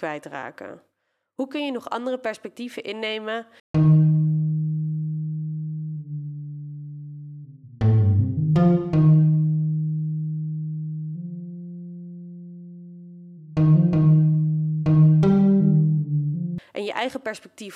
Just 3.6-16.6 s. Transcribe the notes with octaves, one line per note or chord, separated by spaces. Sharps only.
D#3
D3
C3
A#2
A2
G2
C3
D#3
F3
D#3
F3
D#3
D#3
F3
D#3
D#3
G3
D#3
D3
F3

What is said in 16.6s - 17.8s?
en je eigen perspectief